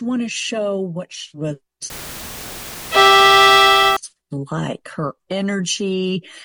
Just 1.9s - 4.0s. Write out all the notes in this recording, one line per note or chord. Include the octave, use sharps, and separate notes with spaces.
G4 E5